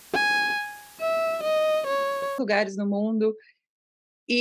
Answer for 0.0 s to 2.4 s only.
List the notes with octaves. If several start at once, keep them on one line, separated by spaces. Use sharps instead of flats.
G#5
E5
D#5
C#5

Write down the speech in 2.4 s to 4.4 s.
lugares no mundo. E